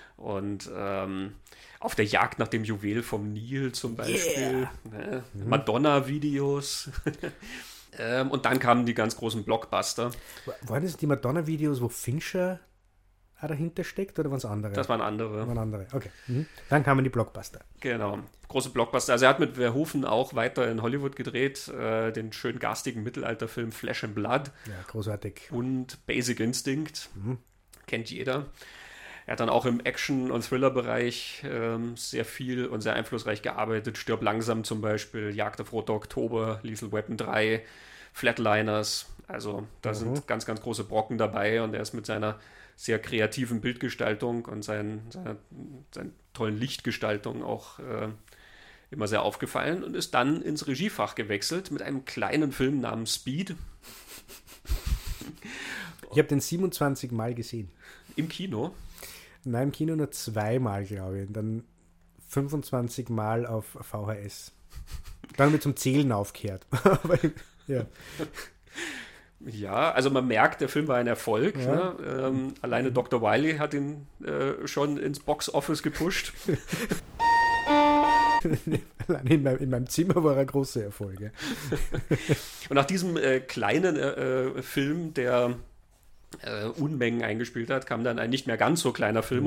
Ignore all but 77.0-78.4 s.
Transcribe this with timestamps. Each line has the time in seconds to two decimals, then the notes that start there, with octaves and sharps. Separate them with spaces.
77.20 A#5
77.67 D4
78.06 A#5